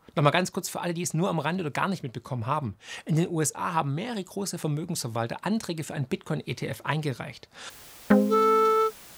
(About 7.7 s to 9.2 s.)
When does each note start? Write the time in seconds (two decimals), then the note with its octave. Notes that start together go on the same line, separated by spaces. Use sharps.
8.10 G#3 C4
8.29 A4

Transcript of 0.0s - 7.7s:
Nochmal ganz kurz für alle, die es nur am Rande oder gar nicht mitbekommen haben. In den USA haben mehrere große Vermögensverwalter Anträge für einen Bitcoin-ETF eingereicht.